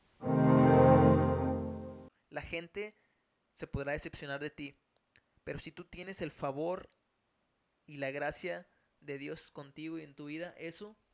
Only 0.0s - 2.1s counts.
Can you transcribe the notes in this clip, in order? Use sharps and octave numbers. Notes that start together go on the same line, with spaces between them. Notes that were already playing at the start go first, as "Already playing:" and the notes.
F2 C3 D#3 A3 C4